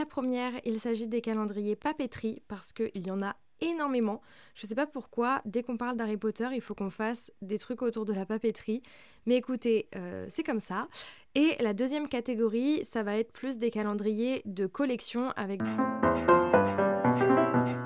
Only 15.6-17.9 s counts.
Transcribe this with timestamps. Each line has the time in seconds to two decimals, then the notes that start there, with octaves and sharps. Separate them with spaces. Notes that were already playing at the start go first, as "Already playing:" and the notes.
Already playing: A2
15.78 C4
16.03 E2 C5
16.28 F3 C5
16.53 G2 B4
16.78 G3
17.04 B2
17.21 G4
17.29 C4
17.37 E4
17.54 B2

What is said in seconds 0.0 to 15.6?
première, il s'agit des calendriers papeterie parce qu'il y en a énormément. Je ne sais pas pourquoi, dès qu'on parle d'Harry Potter, il faut qu'on fasse des trucs autour de la papeterie. Mais écoutez, euh, c'est comme ça. Et la deuxième catégorie, ça va être plus des calendriers de collection avec